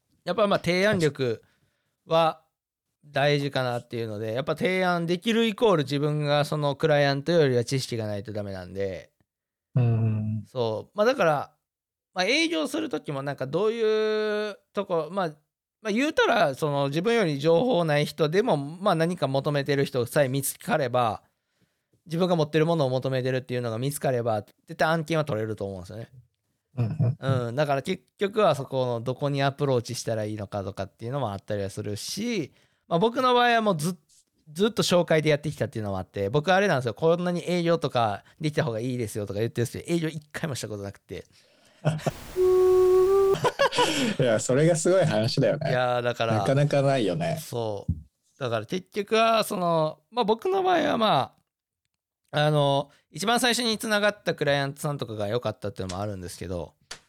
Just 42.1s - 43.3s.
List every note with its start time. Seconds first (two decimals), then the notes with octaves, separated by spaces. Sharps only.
42.36 F#4
43.06 G4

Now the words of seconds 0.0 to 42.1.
やっぱまあ提案力は大事かなっていうので、やっぱ提案できるイコール自分がそのクライアントよりは知識がないとダメなんで、うん。そう。まあだから、まあ営業する時もなんかどういうとこ、まあ、まあ言うたら、その自分より情報ない人でも、まあ何か求めてる人さえ見つかれば、自分が持ってるものを求めてるっていうのが見つかれば、絶対案件は取れると思うんですよね。うん、だから結局はそこのどこにアプローチしたらいいのかとかっていうのもあったりはするし、まあ、僕の場合はもうずずっと紹介でやってきたっていうのもあって僕あれなんですよ。こんなに営業とかできた方がいいですよとか言ってるんですけど営業一回もしたことなくて